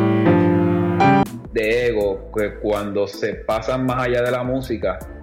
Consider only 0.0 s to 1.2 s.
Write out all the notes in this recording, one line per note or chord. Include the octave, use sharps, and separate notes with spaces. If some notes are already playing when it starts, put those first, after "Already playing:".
Already playing: A2 G3
G2 F3
C#3 G3 G5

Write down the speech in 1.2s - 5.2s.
de ego, que cuando se pasan más allá de la música,